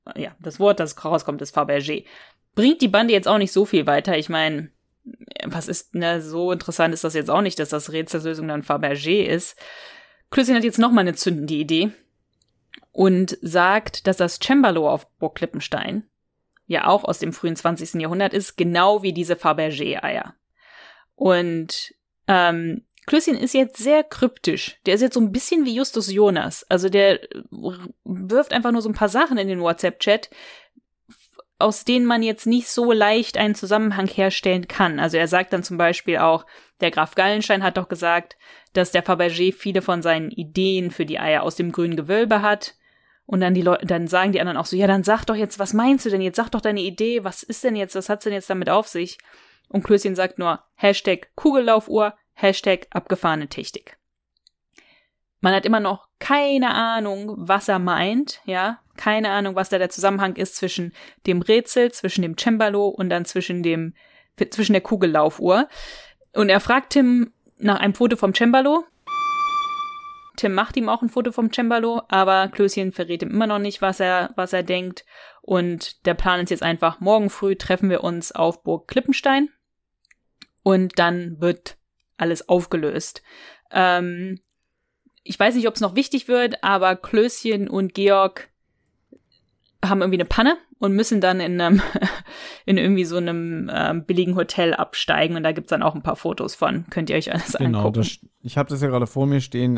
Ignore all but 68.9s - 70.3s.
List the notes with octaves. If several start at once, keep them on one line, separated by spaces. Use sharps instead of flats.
D6